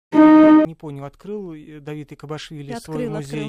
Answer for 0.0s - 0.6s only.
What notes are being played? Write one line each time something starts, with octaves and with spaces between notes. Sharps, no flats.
D#4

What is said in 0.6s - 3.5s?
не понял, открыл э, Давид Икабашвили свой музей.